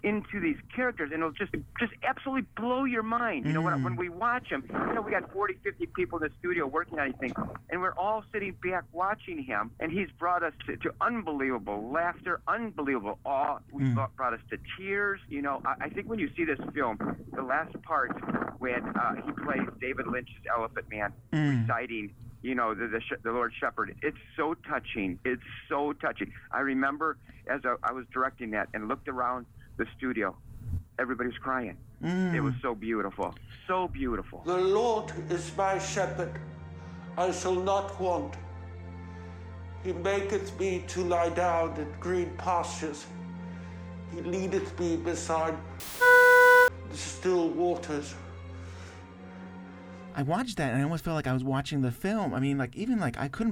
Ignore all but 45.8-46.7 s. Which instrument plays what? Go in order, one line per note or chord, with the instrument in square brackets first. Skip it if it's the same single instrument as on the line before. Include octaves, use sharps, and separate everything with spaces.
[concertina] B4